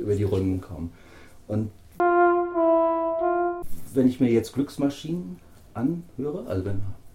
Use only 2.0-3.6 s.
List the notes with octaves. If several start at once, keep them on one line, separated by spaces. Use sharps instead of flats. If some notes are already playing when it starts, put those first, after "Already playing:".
Already playing: F4
E4
F4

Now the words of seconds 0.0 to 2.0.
über, die Runden kommen? Und